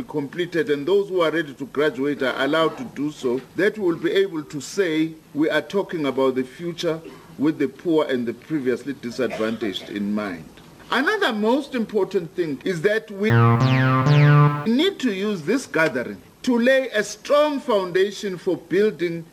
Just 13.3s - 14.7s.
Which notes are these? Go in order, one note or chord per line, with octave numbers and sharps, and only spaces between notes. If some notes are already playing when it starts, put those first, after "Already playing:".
Already playing: A#2
C3
D3